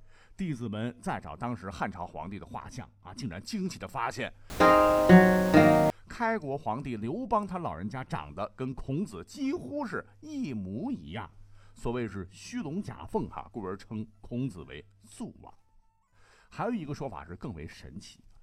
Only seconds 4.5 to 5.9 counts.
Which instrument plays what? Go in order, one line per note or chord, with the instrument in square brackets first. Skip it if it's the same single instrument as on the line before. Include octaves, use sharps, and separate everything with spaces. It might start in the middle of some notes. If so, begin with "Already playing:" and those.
[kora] C4 D#4 G#4 A#4
F#3
D#3 A#3